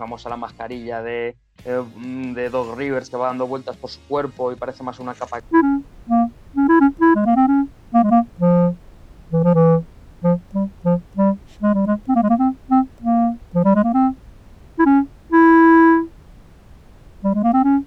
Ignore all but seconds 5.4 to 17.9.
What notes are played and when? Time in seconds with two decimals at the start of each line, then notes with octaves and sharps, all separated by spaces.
5.53 E4
5.62 C#4
6.09 A#3
6.56 C#4
6.68 E4
6.80 C#4
7.01 E4
7.15 G#3
7.26 A#3
7.36 C4
7.47 C#4
7.94 A#3
8.03 G#3
8.11 A#3
8.40 F3
9.32 E3
9.44 F3
9.55 E3
10.24 F3
10.55 G3
10.85 F3
11.17 G3
11.62 G#3
11.74 G3
11.87 G#3
12.08 C4
12.16 A#3
12.23 G#3
12.30 A#3
12.39 C4
12.71 C4
13.02 A#3
13.55 F3
13.65 G3
13.75 G#3
13.84 A#3
13.94 C4
14.79 E4
14.86 C#4
15.32 E4
17.24 G3
17.34 G#3
17.44 A#3
17.53 C4
17.63 C#4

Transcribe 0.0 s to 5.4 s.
famosa la mascarilla de, eh, de Doc Rivers que va dando vueltas por su cuerpo y parece más una capa